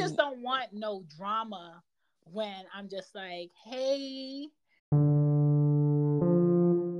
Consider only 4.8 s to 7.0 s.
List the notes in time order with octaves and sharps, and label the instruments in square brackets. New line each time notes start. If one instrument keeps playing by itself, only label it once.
[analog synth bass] D3
F3